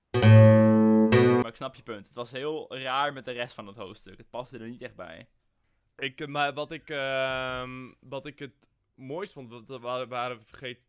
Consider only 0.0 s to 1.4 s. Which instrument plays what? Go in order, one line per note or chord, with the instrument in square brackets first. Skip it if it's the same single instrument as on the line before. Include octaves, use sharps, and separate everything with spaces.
[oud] B2
A2
B2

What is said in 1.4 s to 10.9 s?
Maar ik snap je punt. Het was heel raar met de rest van het hoofdstuk. Het paste er niet echt bij. Ik, eh, maar wat ik, ehm, wat ik het mooist vond, wat we waren, vergeten